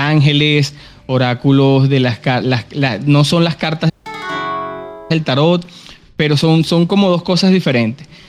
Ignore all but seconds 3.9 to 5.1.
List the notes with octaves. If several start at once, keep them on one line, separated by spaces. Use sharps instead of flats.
A4
G#4
F#4
F#2 C#3 F#3 E4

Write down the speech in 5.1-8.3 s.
del tarot, pero son, son como dos cosas diferentes.